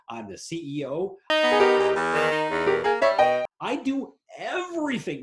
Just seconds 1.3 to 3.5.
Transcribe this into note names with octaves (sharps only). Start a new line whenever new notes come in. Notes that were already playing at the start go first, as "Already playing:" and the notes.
Already playing: D#4
B3
G#4
D#4 G4 A#4
E2
E2
D#3
D#4
E2
B2 G4 A#4
A#3 G#4
G3 C#5 E5
B2 D#5 G5